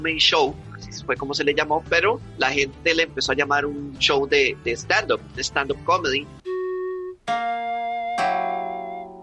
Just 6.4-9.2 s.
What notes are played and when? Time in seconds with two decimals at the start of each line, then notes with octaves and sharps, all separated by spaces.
6.45 F#4
7.28 A#3 F5
8.18 F#3 E4 G4